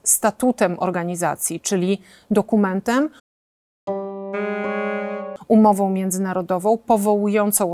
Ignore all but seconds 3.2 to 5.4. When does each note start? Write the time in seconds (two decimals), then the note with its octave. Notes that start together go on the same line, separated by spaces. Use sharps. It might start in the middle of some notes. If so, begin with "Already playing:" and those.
3.87 G3
4.33 G#3
4.64 C#5